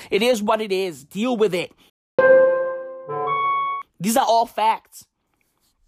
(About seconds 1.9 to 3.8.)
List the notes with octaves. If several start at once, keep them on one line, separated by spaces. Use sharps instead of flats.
C5
E2 A2 D3
C#6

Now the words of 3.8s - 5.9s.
These are all facts.